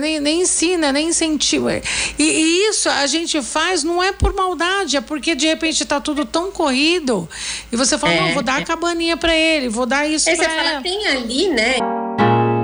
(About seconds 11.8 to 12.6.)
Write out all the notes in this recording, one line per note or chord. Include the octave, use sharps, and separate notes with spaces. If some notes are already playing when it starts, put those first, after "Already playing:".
Already playing: G3 A#3 C#4
A#2 G#3 C#4 E5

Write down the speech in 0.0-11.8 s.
nem, nem ensina, nem incentiva. E, e, isso a gente faz não é por maldade, é porque de repente tá tudo tão corrido e você fala, é, não, vou dar é. a cabaninha para ele, vou dar isso Aí pra você fala, tem ali, né?